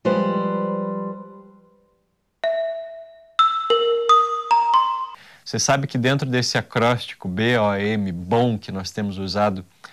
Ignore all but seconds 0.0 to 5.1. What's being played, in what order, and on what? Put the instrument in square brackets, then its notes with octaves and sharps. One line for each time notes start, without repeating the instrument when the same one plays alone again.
[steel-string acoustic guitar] F3 G3 G#3 B4 C5
[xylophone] E5
E6
A#4
D#6
A#5
C6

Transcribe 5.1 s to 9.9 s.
Você sabe que dentro desse acróstico BOM, bom, que nós temos usado